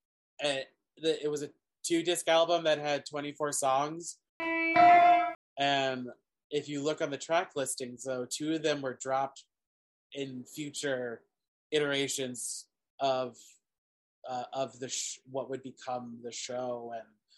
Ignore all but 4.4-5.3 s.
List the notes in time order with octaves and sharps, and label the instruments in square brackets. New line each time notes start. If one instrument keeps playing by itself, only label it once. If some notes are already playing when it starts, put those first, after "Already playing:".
Already playing: [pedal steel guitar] E4
[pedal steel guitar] E4 [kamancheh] F5
[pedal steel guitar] F4
E4